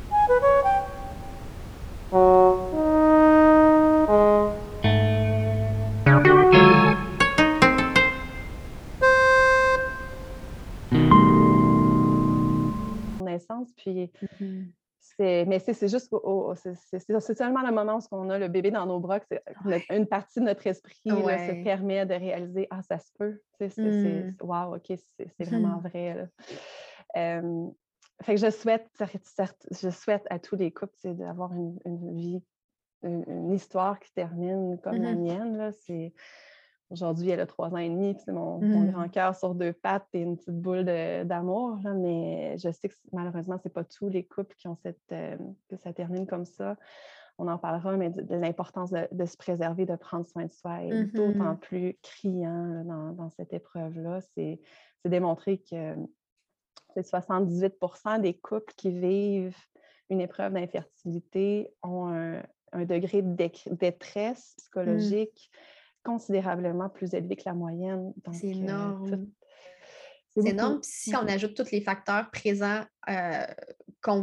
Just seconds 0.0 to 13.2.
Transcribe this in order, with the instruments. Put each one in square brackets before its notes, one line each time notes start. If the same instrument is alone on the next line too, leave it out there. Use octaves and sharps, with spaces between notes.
[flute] G#5
B4
C#5
G5
[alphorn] F#3
D#4
G#3
[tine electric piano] G#2 [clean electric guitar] A3
[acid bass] C#3 [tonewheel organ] D4
[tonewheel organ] D3 G4 [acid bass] F#4
[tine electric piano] D3 D#3 G#3 [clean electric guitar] F#3 F4 C#5 [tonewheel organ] A4 G#5
[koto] C#5
D#4
C4
A4
C5
[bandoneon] C5
[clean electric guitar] B2 D#3
[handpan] G3 A3 [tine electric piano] C6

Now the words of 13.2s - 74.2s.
de naissance. Puis, mm-hmm mais c'est juste, c'est seulement le moment où on a le bébé dans nos bras que une partie de notre esprit se permet de réaliser Ah, ça se peut. C'est mm. wow, OK, c'est vraiment mm. vrai. fait que je souhaite, je souhaite à tous les couples d'avoir une, vie, une, histoire qui termine comme la mm-hmm. mienne. C'est Aujourd'hui, elle a trois ans et demi, c'est mon, mon, mm. grand cœur sur deux pattes et une petite boule d'amour. Mais je sais que malheureusement, ce n'est pas tous les couples qui ont cette euh, que ça termine comme ça. On en parlera, mais de, l'importance de, se préserver, de prendre soin de soi est mm-hmm. d'autant plus criant dans, cette épreuve-là. C'est démontré que 78% des couples qui vivent une épreuve d'infertilité ont un, un degré de détresse psychologique considérablement plus élevé que la moyenne. C'est énorme. C'est énorme. si on ajoute tous les facteurs présents qu'on